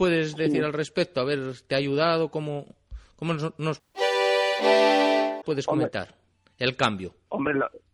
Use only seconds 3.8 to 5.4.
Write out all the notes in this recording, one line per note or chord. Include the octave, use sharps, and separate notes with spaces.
G4 B4 D5
A3 D4 G4 B4 E5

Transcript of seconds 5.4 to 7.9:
puedes comentar el cambio? Hombre,